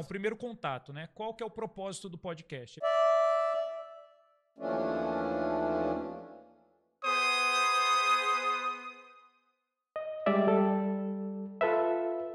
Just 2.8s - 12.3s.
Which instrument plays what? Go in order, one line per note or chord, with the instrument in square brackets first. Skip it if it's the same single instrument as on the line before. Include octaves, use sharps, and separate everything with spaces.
[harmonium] D5 E5
D#2 E3 F3 A3 C#4 D4
[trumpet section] B3 G#4 C5 D#6
[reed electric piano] D#5
G3 G#3 D5 E5
G3 A4
F4 A4 B4 E5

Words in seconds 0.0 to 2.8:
o primeiro contato, né? Qual que é o propósito do podcast?